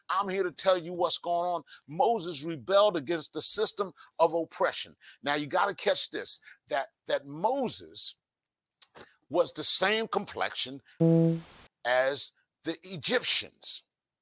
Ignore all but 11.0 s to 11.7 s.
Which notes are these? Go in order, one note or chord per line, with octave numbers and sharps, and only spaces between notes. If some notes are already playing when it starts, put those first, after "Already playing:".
Already playing: E3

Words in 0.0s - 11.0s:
I'm here to tell you what's going on. Moses rebelled against the system of oppression. Now you got to catch this, that, that Moses was the same complexion